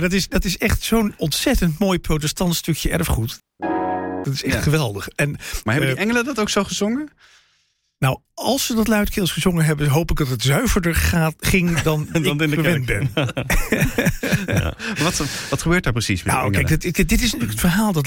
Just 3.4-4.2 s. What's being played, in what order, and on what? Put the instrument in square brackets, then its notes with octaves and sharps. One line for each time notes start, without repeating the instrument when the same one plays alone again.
[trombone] F#2 [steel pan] D#4 E4 G#5 [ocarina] F#5